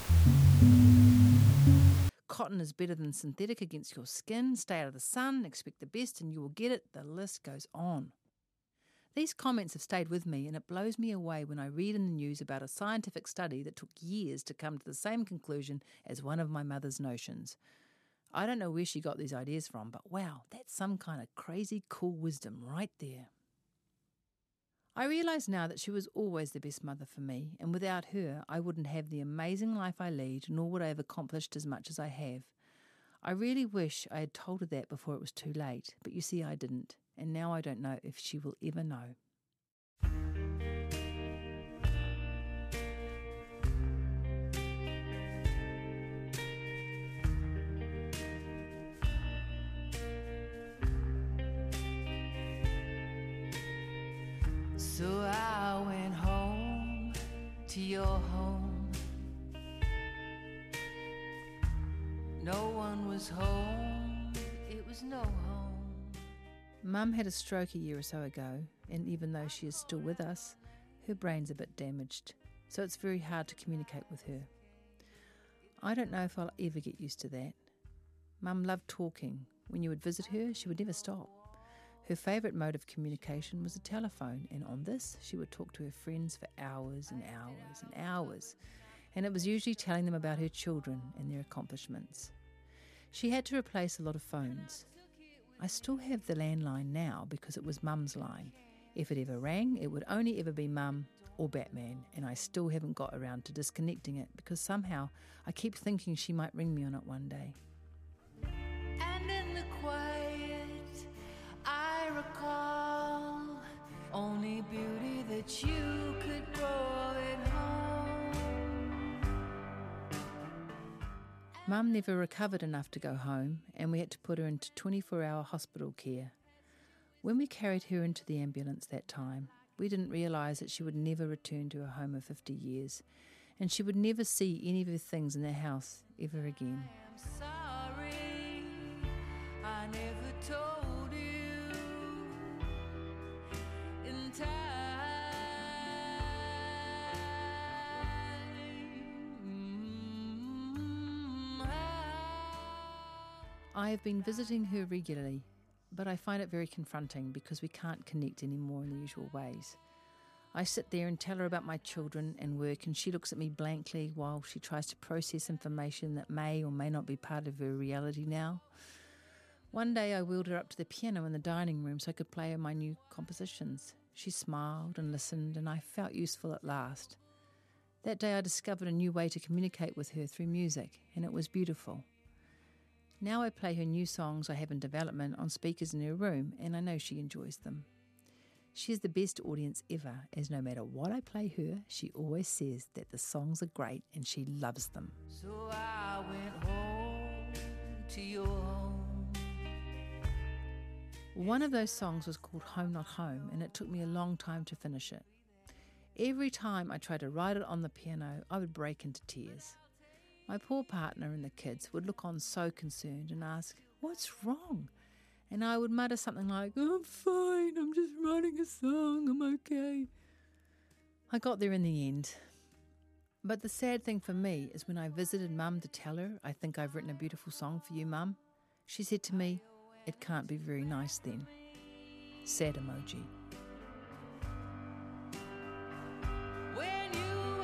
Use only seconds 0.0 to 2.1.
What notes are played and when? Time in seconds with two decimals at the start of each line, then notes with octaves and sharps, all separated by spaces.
0.09 E2
0.26 C#3 A#3
0.44 F#2
0.61 G#2 B3
0.78 G#2
0.96 G#2
1.14 G#2
1.31 C#3
1.48 C#3
1.66 F#2 C#4
1.83 F#2